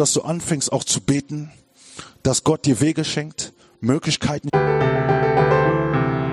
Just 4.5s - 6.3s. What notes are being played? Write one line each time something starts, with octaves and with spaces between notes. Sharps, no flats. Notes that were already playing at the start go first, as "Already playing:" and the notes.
D2 G4 B4
A4
C3 A4
G4
D2 G4
A4
D2 G4 B4
A4 C5
E3
C3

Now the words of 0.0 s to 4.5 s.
dass du anfängst auch zu beten, dass Gott dir Wege schenkt, Möglichkeiten